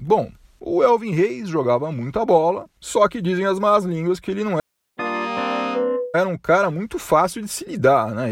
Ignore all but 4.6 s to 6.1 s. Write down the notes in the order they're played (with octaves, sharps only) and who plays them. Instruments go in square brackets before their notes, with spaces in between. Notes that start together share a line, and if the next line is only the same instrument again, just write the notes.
[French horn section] G3 A#3 [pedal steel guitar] D4 F4 [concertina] D#6
[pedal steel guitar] C4 D4
[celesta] B4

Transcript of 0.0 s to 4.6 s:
Bom, o Elvin Reis jogava muita bola, só que dizem as más línguas que ele não